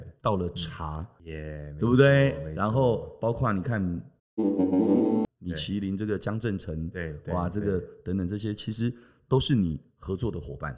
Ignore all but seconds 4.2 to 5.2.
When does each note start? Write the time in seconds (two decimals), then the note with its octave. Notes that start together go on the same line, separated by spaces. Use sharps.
4.38 A2
4.43 G2
4.58 F#2
4.72 F#2
4.80 A2
4.87 G2
4.95 B2
5.01 A2